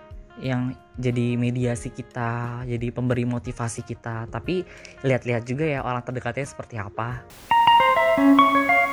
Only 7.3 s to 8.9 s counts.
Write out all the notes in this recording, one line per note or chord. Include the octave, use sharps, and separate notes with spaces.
A#5
A#5
C5
E5
C#4
C#6
C#5
F5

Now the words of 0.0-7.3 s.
yang jadi mediasi kita, jadi pemberi motivasi kita. Tapi lihat-lihat juga ya orang terdekatnya seperti apa.